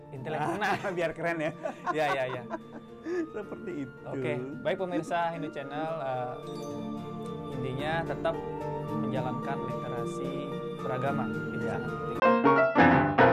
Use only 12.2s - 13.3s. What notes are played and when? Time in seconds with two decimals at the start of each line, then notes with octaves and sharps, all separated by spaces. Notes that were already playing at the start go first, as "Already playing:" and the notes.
12.22 A#3 C5
12.44 C#3 A#4 C#6
12.56 E5 F6
12.75 F2 E3 B3 D4
12.91 D2 G2
13.18 B1 F2 F3 A#4 B4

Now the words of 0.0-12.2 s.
Intelektual. Nah, biar keren ya. Ya, ya, ya. seperti itu. Oke, baik pemirsa Hindu Channel, eh, intinya tetap menjalankan literasi beragama itu Ya. sangat penting